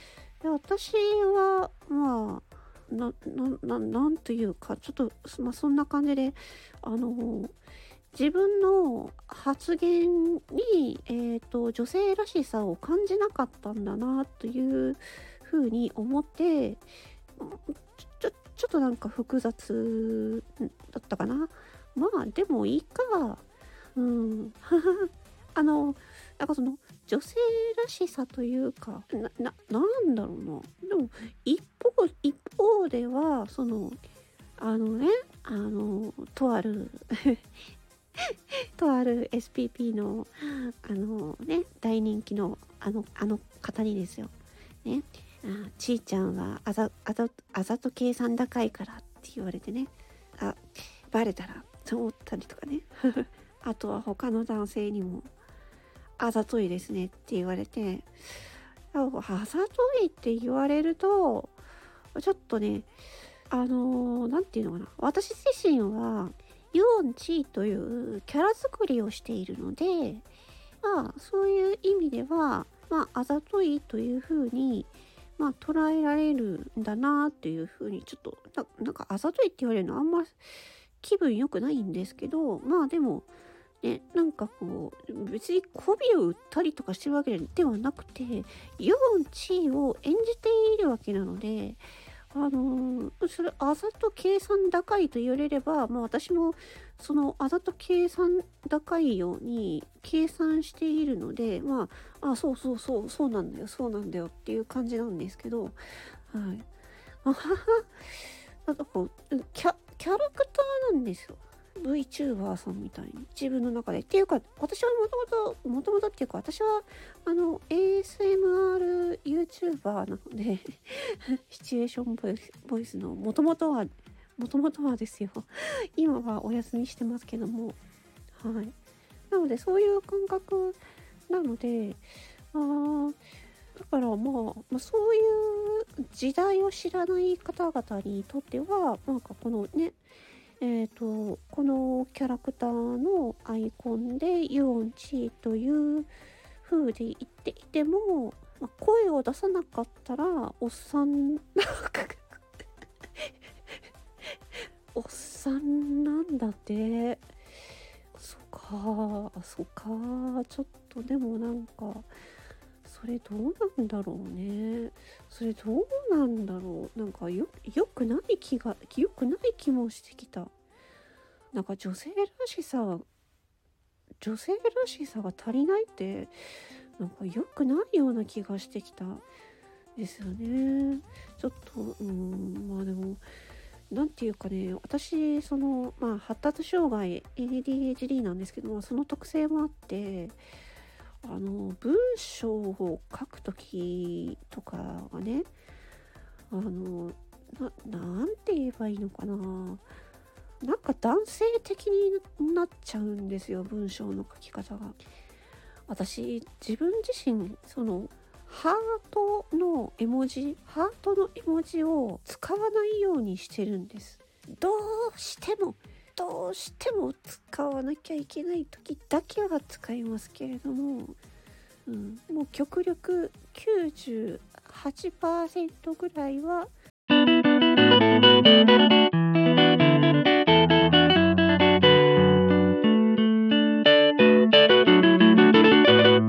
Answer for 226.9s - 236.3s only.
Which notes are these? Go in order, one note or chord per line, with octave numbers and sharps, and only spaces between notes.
B3 D4
E4
B3 D4
E4
A2 D4 F#4
B4
E4 A4
B3
F#4 B4
A3 A4 D5
F#4 B4
D4
D4 F#4
E3
E4
B3
D4 F#4
D3 E4
E4
D4
D4 F#4
E2 E4 A4
E4 A4
E2
D4 F#4
F#4
F#2 E4
E4
D4
D4 F#4
D3 F#4 B4
F#2
D4
A3
A3
D4
D4 A4 D5
A3 F#4 B4
A3 A4 D5
F#4 B4
F#3 D4 F#4
E4
A3 E4
D4 F#4
D4 E4 A4
A4
D4 F#4
D5
A2 F#4 B4
D5
F#4 B4